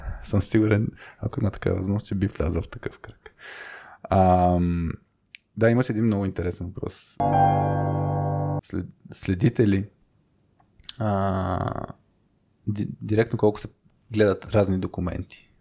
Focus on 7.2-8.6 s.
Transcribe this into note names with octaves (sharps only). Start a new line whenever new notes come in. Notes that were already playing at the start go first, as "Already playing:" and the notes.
Already playing: G1 G2 F5 G#5
G5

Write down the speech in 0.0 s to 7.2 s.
съм сигурен, ако има такава възможност, че би влязъл в такъв кръг. Ам, да, имаш един много интересен въпрос.